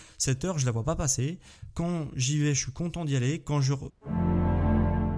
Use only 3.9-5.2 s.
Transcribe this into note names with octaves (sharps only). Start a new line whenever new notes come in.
F1 B1 F2 D3 A3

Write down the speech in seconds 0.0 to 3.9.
cette heure, je la vois pas passer. Quand j'y vais, je suis content d'y aller. Quand je